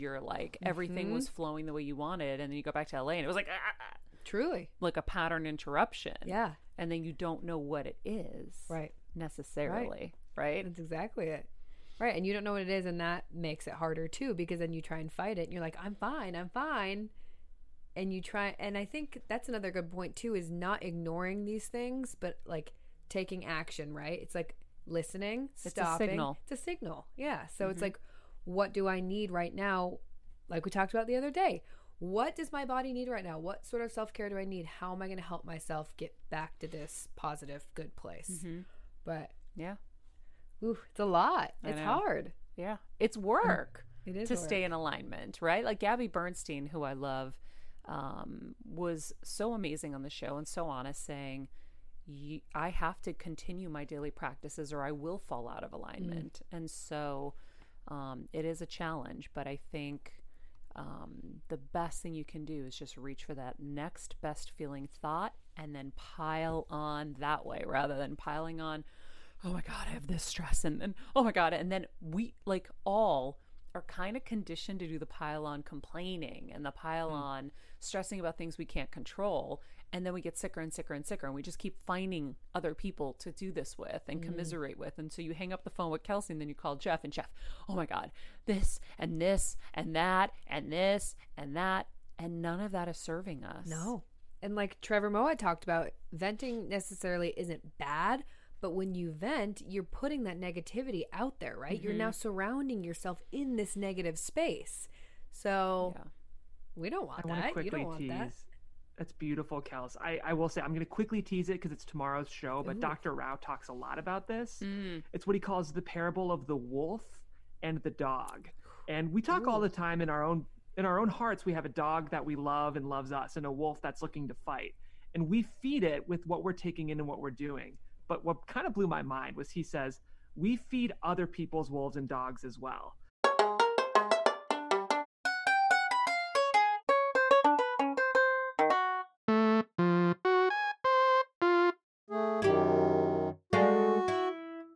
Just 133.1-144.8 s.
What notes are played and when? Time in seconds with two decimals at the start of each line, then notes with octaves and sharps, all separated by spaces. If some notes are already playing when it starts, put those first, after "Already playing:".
133.24 C#5
133.39 G#3
133.60 A#4
133.78 C5
133.95 G#3
134.11 E5
134.26 D5
134.50 D4
134.71 G3
134.90 D4
135.25 F#5
135.47 G5
135.71 F#5
135.91 B5
136.07 F5
136.35 C#5
136.54 G#4
136.89 C#5
137.15 C5
137.31 C#5
137.44 D4
137.59 B4
137.79 C#4
137.97 C5
138.15 C5
138.59 D#3
138.70 F#4
139.28 A3
139.78 F3
140.25 F#4
140.50 G#5
140.84 C5
141.42 F4
142.10 A3 G#4
142.42 F#2 D#3 E4 G4
143.53 G#3 A3 F#4 F5
144.08 E4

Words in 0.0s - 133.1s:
Your like everything was flowing the way you wanted. And then you go back to LA and it was like, ah, ah, Truly. like a pattern interruption. Yeah. And then you don't know what it is Right. necessarily. Right. That's exactly it. Right. And you don't know what it is, and that makes it harder too, because then you try and fight it, and you're like, I'm fine, I'm fine. And you try, and I think that's another good point too, is not ignoring these things, but like taking action, right? It's like listening, a stopping. signal. It's a signal. Yeah. So it's mm-hmm. like, what do I need right now? Like we talked about the other day. What does my body need right now? What sort of self care do I need? How am I going to help myself get back to this positive, good place? Mm-hmm. But Yeah. Ooh, it's a lot. It's know. hard. Yeah. It's work mm, It is to work. stay in alignment, right? Like Gabby Bernstein, who I love, um, was so amazing on the show and so honest, saying, "Ye- I have to continue my daily practices or I will fall out of alignment. And so um, it is a challenge, but I think um, the best thing you can do is just reach for that next best feeling thought and then pile on that way rather than piling on, oh my God, I have this stress. And then, oh my God. And then we, like, all are kind of conditioned to do the pile on complaining and the pile hmm. on stressing about things we can't control. And then we get sicker and sicker and sicker. And we just keep finding other people to do this with and hmm. commiserate with. And so you hang up the phone with Kelsey and then you call Jeff and Jeff, oh my God, this and this and that and this and that. And none of that is serving us. No. And like Trevor Moawad talked about, venting necessarily isn't bad, but when you vent, you're putting that negativity out there, right? You're Mm-hmm. now surrounding yourself in this negative space. So Yeah. we don't want I want to that. You quickly don't want tease. that. That's beautiful, Kels. I, I will say I'm going to quickly tease it because it's tomorrow's show. But Dr. Rao talks a lot about this. Mm. It's what he calls the parable of the wolf and the dog. And we talk all the time in our own in our own hearts. We have a dog that we love and loves us, and a wolf that's looking to fight. And we feed it with what we're taking in and what we're doing. But what kind of blew my mind was he says we feed other people's wolves and dogs as well.